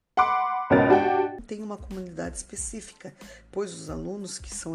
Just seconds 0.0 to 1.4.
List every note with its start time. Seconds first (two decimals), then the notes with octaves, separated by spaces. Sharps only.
0.17 F#5 B5 C6 D6
0.70 C#2 G#2 B2 C#4 A#4 A6
0.89 D4 F#4 G4 G5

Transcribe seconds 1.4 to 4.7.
tem uma comunidade específica, pois os alunos que são